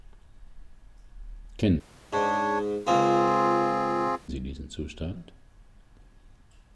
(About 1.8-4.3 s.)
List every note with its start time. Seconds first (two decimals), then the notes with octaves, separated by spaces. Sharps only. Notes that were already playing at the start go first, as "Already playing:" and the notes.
2.13 G#2 D4 C#5
2.87 C#2 A#3 C4 F4 G#4